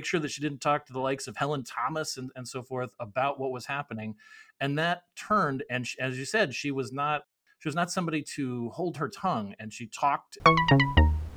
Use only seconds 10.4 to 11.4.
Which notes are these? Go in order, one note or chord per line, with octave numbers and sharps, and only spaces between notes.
E3 C#6
B5
C#3 A#5
B5
D#2 A#5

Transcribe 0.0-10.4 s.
sure that she didn't talk to the likes of Helen Thomas and, and so forth about what was happening. And that turned, and she, as you said, she was not she was not somebody to hold her tongue, and she talked